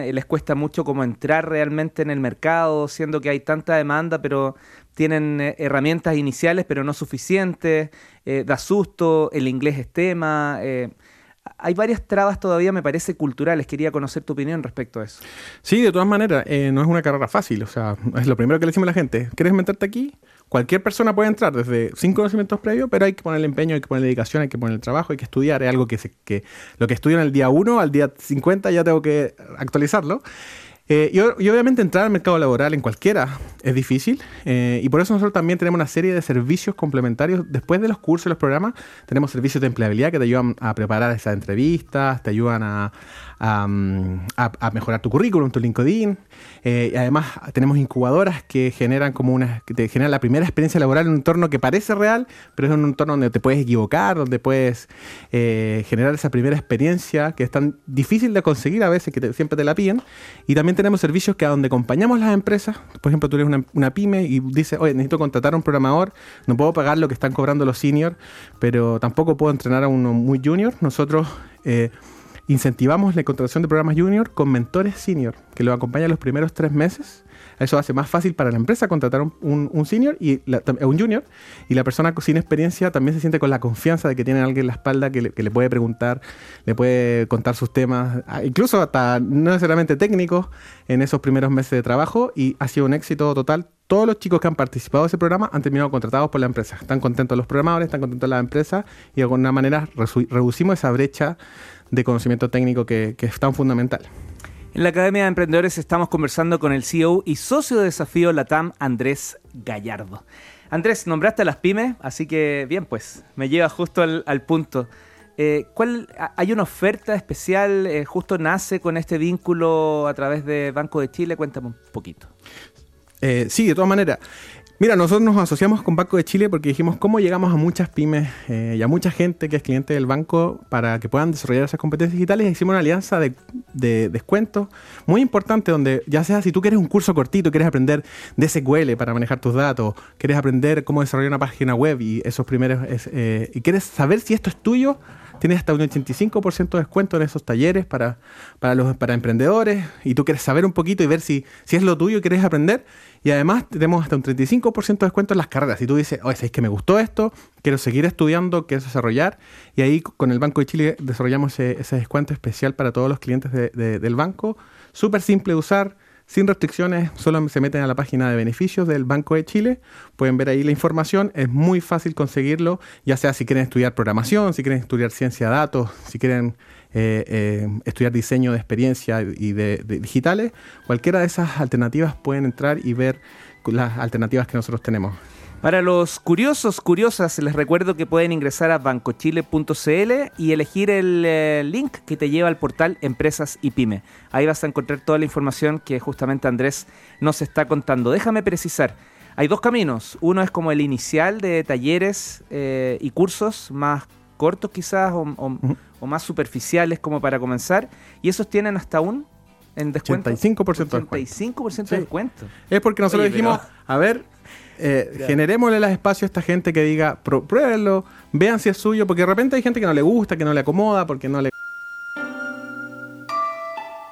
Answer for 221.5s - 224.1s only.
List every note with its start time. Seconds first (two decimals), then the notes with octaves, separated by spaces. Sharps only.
221.52 F6
222.17 B2 C4 D4
223.29 E5 D6
223.77 A5